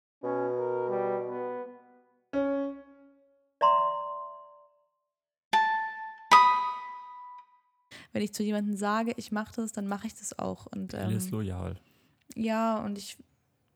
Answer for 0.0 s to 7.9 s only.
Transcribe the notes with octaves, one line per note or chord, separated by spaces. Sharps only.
B2 C#4
A#4
G3
B3
C#4
D5 E5 A#5 C6
A5
B5 D#6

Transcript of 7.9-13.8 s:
Wenn ich zu jemandem sage, ich mache das, dann mache ich das auch. Und Er ist ähm, loyal. Ja, und ich